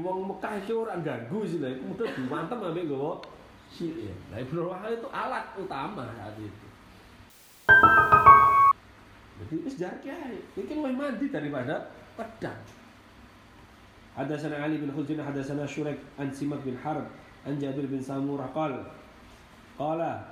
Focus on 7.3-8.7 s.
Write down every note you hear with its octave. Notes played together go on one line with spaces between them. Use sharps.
G6
E6
D#6
D#6
C#6